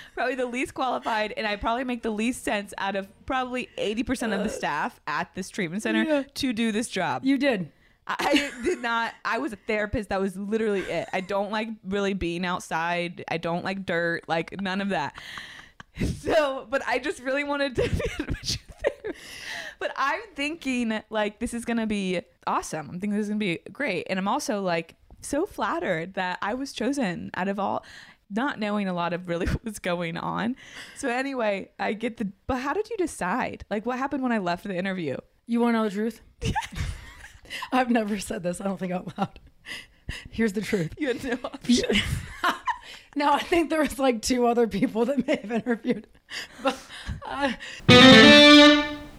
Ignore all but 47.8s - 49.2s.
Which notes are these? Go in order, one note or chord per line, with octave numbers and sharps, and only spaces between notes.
B3
C4
A3
D4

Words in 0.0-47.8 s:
Probably the least qualified, and I probably make the least sense out of probably 80% of the uh, staff at this treatment center Yeah. to do this job. You did. I did not, I was a therapist. That was literally it. I don't like really being outside. I don't like dirt, like none of that. So, but I just really wanted to be an adventure therapist. But I'm thinking like this is gonna be awesome. I'm thinking this is gonna be great. And I'm also like so flattered that I was chosen out of all not knowing a lot of really what was going on. So anyway, I get the but how did you decide? Like what happened when I left the interview? You want to know the truth? I've never said this. I don't think out loud. Here's the truth. You had no option. No, I think there was like two other people that may have interviewed, but uh,